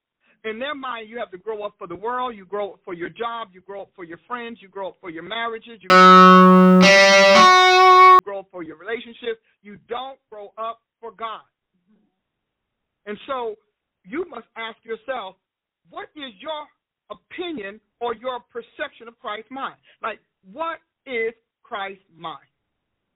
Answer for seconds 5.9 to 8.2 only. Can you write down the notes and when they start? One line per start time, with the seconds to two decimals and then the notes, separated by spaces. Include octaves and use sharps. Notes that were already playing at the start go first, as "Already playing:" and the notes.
Already playing: F#3
6.83 G3
7.35 F#4